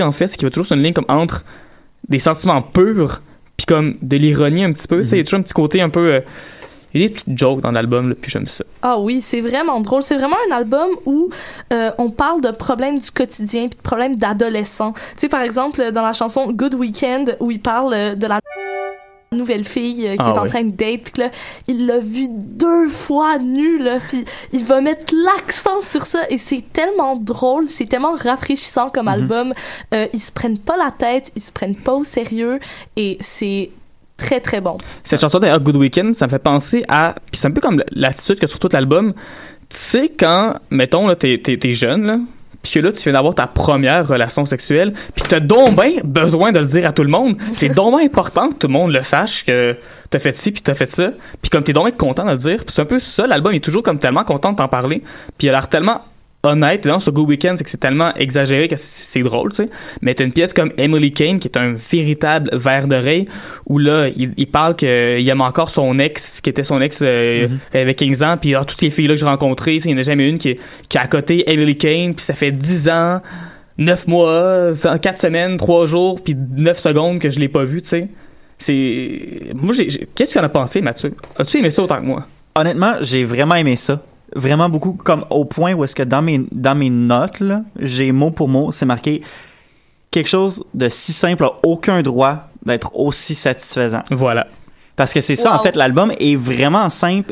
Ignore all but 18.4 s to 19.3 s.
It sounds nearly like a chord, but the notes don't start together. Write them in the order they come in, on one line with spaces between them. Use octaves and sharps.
D5 F#5 G4